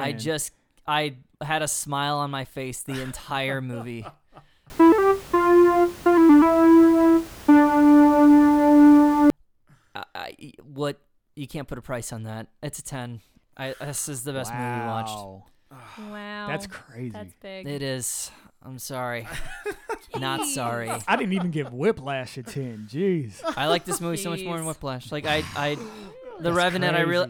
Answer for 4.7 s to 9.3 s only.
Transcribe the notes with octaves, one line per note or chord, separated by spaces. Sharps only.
E4
A4
G4
F4
F4
E4
D4
E4
D4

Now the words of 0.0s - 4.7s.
I just I had a smile on my face the entire movie.